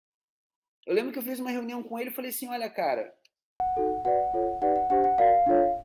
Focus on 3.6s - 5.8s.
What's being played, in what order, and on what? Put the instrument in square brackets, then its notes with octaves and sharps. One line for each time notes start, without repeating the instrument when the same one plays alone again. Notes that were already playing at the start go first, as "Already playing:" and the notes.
Already playing: [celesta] F#5
D#4 F#4 A4
F#4 B4 D5 F#5
F4 A4 C#5
D#4 G4 B4 D5 F#5
F#5
D4 G4 C5 F#5
F#5
F#4 A#4 D5 F5
D4 F4 A4 C#5